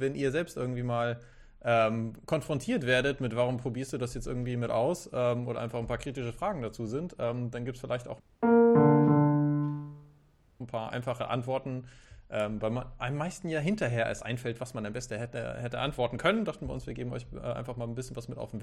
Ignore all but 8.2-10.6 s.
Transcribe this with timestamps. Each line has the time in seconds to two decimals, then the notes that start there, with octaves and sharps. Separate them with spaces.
8.43 A#3
8.75 D3
9.07 D3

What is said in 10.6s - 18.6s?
ein paar einfache Antworten, ähm, weil man am meisten ja hinterher es einfällt, was man am besten hätte, hätte antworten können. Dachten wir uns, wir geben euch äh, einfach mal ein bisschen was mit auf den